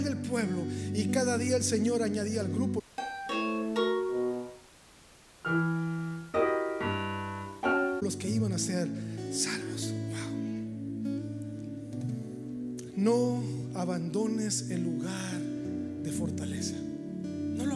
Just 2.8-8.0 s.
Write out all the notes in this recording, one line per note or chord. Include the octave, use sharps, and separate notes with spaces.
G5
A3 E4 C5 C#5
F#4 A#4 C#6
B2
E3 F6
E4 F#4 G4 A#4 D#5
G2
C#4 F#4 C#5 G5 A5 F6